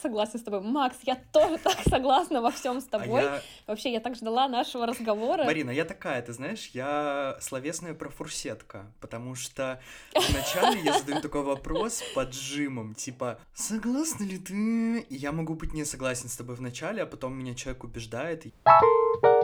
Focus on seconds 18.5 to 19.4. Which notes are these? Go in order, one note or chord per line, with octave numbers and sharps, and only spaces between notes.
E5 G#5 A5 B5 C#6 E6
A4 A#4 C6
G#4 A#4 D5 F#5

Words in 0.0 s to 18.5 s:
согласна с тобой, Макс, я тоже так согласна во всем с а тобой. А я... Вообще, я так ждала нашего разговора. Марина, я такая, ты знаешь, я словесная профурсетка, потому что вначале я задаю такой вопрос под жимом, типа, согласна ли ты? И я могу быть не согласен с тобой вначале, а потом меня человек убеждает, и